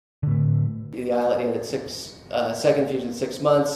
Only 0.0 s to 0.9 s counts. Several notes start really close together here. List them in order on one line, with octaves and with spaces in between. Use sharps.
D3 A2 A3